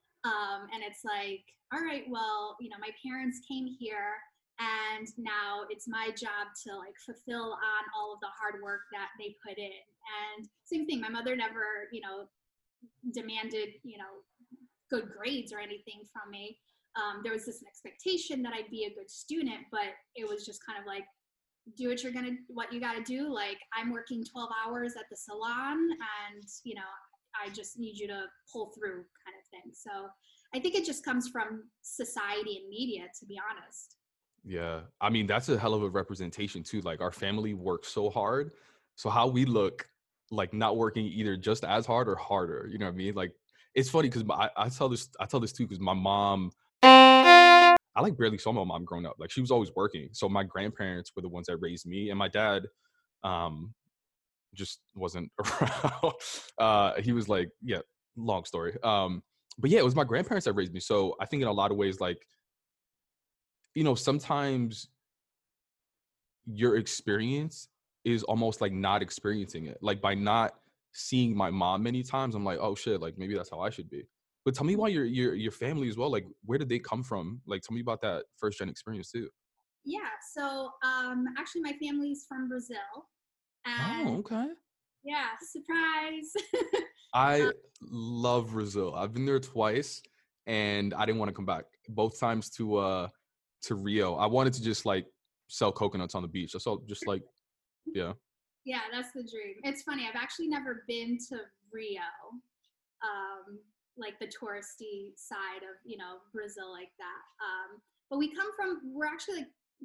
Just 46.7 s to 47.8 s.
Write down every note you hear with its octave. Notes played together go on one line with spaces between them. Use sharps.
C4
F4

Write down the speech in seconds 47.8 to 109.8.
I like barely saw my mom growing up. Like she was always working. So my grandparents were the ones that raised me, and my dad, um, just wasn't around. uh, he was like, yeah, long story. Um, but yeah, it was my grandparents that raised me. So I think in a lot of ways, like, you know, sometimes your experience is almost like not experiencing it. Like by not seeing my mom many times, I'm like, oh shit, like maybe that's how I should be. But tell me about your your your family as well. Like, where did they come from? Like, tell me about that first gen experience too. Yeah. So, um, actually, my family's from Brazil. Oh, okay. Yeah, surprise. I um, love Brazil. I've been there twice, and I didn't want to come back. Both times to uh to Rio. I wanted to just like sell coconuts on the beach. Saw just like, yeah. Yeah, that's the dream. It's funny. I've actually never been to Rio. Um, like the touristy side of you know Brazil like that. Um, but we come from we're actually like